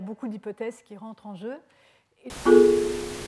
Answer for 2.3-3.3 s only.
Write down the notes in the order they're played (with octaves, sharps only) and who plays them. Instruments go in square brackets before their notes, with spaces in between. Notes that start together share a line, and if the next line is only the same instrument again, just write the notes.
[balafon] B3 F4 G#4 A4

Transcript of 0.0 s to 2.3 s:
beaucoup d'hypothèses qui rentrent en jeu. Et